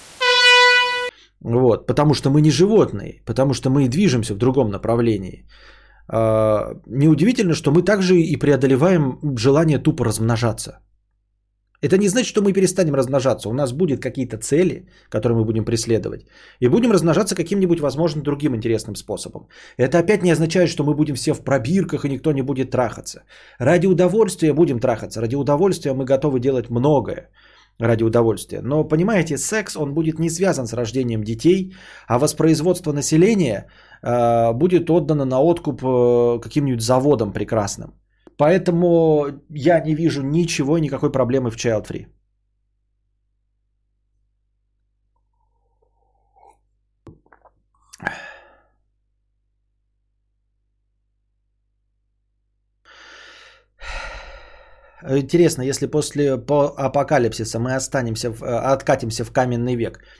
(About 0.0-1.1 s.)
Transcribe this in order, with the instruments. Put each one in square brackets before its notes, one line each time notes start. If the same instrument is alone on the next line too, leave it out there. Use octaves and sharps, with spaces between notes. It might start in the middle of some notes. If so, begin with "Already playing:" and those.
[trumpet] B4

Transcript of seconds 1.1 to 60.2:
вот, потому что мы не животные, потому что мы движемся в другом направлении. Э, Неудивительно, что мы также и преодолеваем желание тупо размножаться. Это не значит, что мы перестанем размножаться. У нас будут какие-то цели, которые мы будем преследовать. И будем размножаться каким-нибудь, возможно, другим интересным способом. Это опять не означает, что мы будем все в пробирках и никто не будет трахаться. Ради удовольствия будем трахаться. Ради удовольствия мы готовы делать многое. Ради удовольствия. Но, понимаете, секс, он будет не связан с рождением детей, а воспроизводство населения э, будет отдано на откуп э, каким-нибудь заводам прекрасным. Поэтому я не вижу ничего, никакой проблемы в Child Free. Интересно, если после по апокалипсиса мы останемся, в, э, откатимся в каменный век,